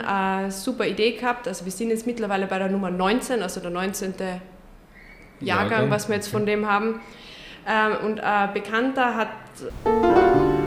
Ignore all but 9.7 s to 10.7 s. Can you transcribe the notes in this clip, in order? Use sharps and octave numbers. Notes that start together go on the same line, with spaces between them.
A#3 A4
F4
G3
F#4
F4
D3
F4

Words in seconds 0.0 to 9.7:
eine super Idee gehabt. Also wir sind jetzt mittlerweile bei der Nummer 19, also der 19. Jahrgang, was wir jetzt von dem haben. Ähm, und ein Bekannter hat